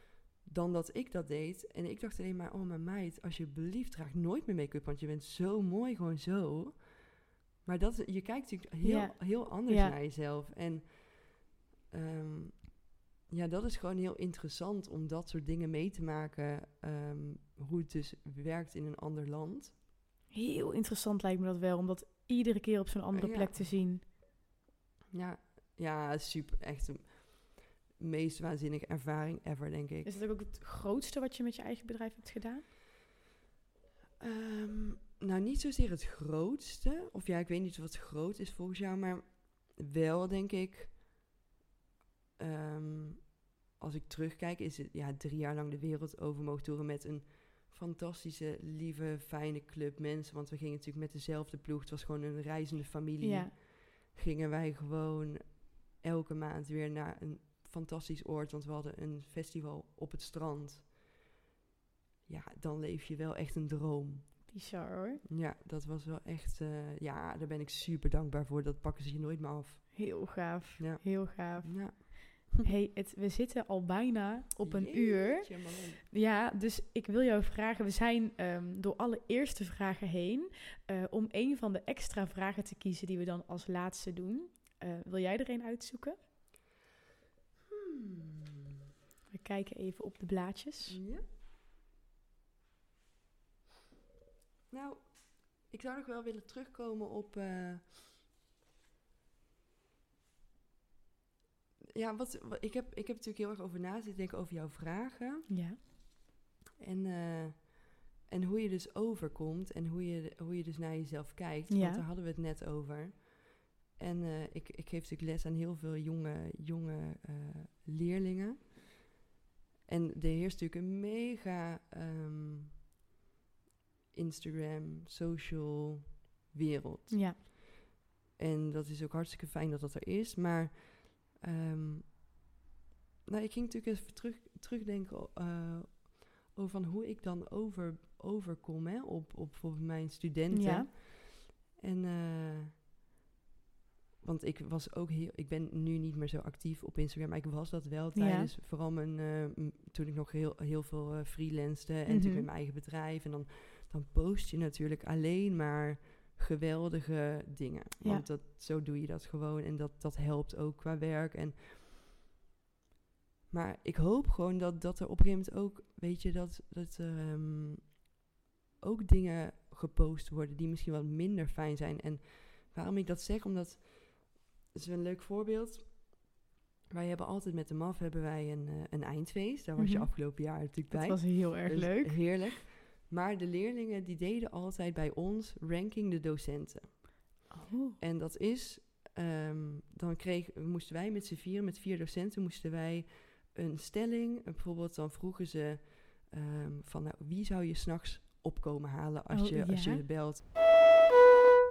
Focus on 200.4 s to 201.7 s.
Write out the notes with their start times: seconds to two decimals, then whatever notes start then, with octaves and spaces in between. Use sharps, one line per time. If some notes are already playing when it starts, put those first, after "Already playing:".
200.58 E5
201.13 B4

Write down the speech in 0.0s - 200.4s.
dan dat ik dat deed. En ik dacht alleen maar, oh mijn meid, alsjeblieft, draag nooit meer make-up, want je bent zo mooi, gewoon zo. Maar dat, je kijkt natuurlijk heel, Ja. heel anders naar jezelf. En ehm, ja, dat is gewoon heel interessant om dat soort dingen mee te maken. ehm, hoe het dus werkt in een ander land. Heel interessant lijkt me dat wel, om dat iedere keer op zo'n andere Ja. plek te zien. Ja, ja, super. Echt de meest waanzinnige ervaring ever, denk ik. Is dat ook het grootste wat je met je eigen bedrijf hebt gedaan? Ehm, nou, niet zozeer het grootste. Of ja, ik weet niet wat groot is volgens jou, maar wel denk ik. ehm, als ik terugkijk, is het ja, drie jaar lang de wereld over mogen toeren met een fantastische, lieve, fijne club mensen. Want we gingen natuurlijk met dezelfde ploeg. Het was gewoon een reizende familie. Ja. Gingen wij gewoon elke maand weer naar een fantastisch oord. Want we hadden een festival op het strand. Ja, dan leef je wel echt een droom. Bizar hoor. Ja, dat was wel echt. eh, ja, daar ben ik super dankbaar voor. Dat pakken ze je nooit meer af. Heel gaaf. Ja. Heel gaaf. Ja. Hey, het, we zitten al bijna op een uur. Jeetje. Ja, dus ik wil jou vragen. We zijn ehm, door alle eerste vragen heen. eh, om een van de extra vragen te kiezen die we dan als laatste doen. Eh, wil jij er een uitzoeken? Hmm. We kijken even op de blaadjes. Ja. Nou, ik zou nog wel willen terugkomen op. eh, ja, wat, wat- ik, heb, ik heb natuurlijk heel erg over na zitten denken over jouw vragen. Ja. En, eh, en hoe je dus overkomt en hoe je, hoe je dus naar jezelf kijkt. Ja. Want daar hadden we het net over. En eh, ik, ik geef natuurlijk les aan heel veel jonge, jonge eh, leerlingen. En er heerst natuurlijk een mega ehm, Instagram, social wereld. Ja. En dat is ook hartstikke fijn dat dat er is. Maar ehm, nou, ik ging natuurlijk even terug, terugdenken eh, over van hoe ik dan over, overkom hè, op, op bijvoorbeeld mijn studenten. Ja. En eh, want ik was ook heel, ik ben nu niet meer zo actief op Instagram, maar ik was dat wel Ja. tijdens vooral mijn eh, toen ik nog heel, heel veel freelancede en natuurlijk met mijn eigen bedrijf. En dan, dan post je natuurlijk alleen maar geweldige dingen. Ja. Want dat, zo doe je dat gewoon en dat, dat helpt ook qua werk. En, maar ik hoop gewoon dat, dat er op een gegeven moment ook, weet je, dat, dat er ehm, ook dingen gepost worden die misschien wat minder fijn zijn. En waarom ik dat zeg, omdat, dat is een leuk voorbeeld. Wij hebben altijd met de MAF hebben wij een, eh, een eindfeest. Daar was je Mhm. afgelopen jaar natuurlijk Dat bij. was heel erg Dus leuk. Heerlijk. Maar de leerlingen die deden altijd bij ons ranking de docenten. Oh. En dat is, ehm, dan kreeg, moesten wij met z'n vieren, met vier docenten, moesten wij een stelling. Bijvoorbeeld dan vroegen ze ehm, van, nou, wie zou je s'nachts opkomen halen als, Oh, je, als je belt